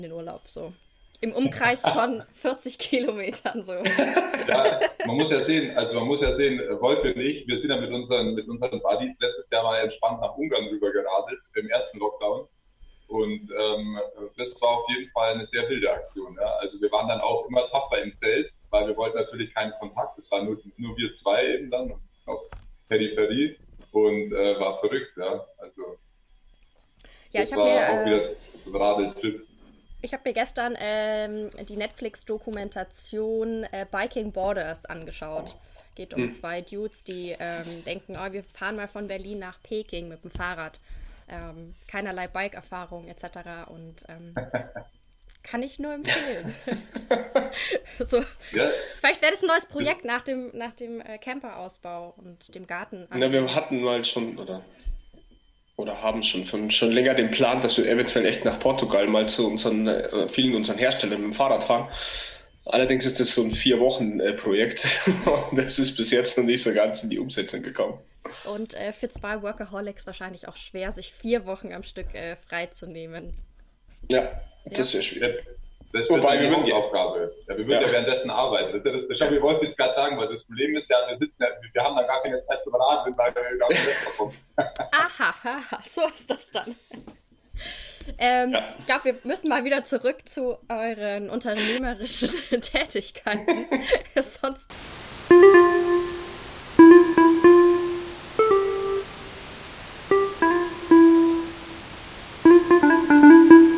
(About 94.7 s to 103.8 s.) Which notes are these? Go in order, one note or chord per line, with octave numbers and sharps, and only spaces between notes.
F4
G4
F4
E4
F4
E4
F4
A4
G4
G4
E4
F4
E4
E4
F4
F4
D4
E4
D4
D4
E4
E4